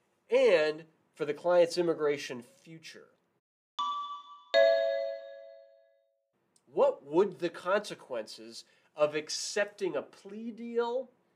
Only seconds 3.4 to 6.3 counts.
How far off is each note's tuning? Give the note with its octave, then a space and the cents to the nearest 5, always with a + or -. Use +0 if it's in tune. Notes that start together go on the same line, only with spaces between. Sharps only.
B5 +5 D6 -25
C#5 +0 E5 +10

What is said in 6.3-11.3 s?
What would the consequences of accepting a plea deal